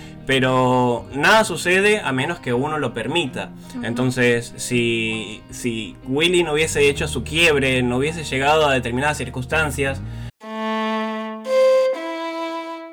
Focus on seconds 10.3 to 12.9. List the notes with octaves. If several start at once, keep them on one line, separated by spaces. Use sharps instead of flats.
A3
C5
E4